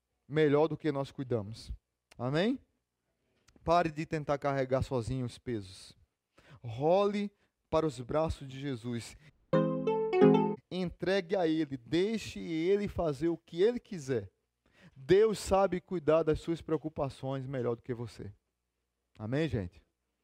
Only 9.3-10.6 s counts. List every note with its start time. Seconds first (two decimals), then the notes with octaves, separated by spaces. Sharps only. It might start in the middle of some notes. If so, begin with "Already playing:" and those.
9.53 E3 G#3 C4 C5
9.87 A4
10.13 F#4
10.21 E3 G#3 C4 G#4
10.34 A4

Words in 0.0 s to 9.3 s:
Melhor do que nós cuidamos. Amém? Pare de tentar carregar sozinho os pesos. Role para os braços de Jesus.